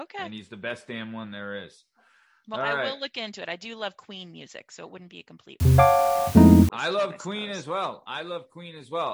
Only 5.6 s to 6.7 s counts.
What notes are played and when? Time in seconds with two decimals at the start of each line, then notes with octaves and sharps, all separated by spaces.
5.61 E2 C3
5.78 C#5 F5 F#5 A5 D6
6.35 F2 G#3 A3 B3 D#4 E4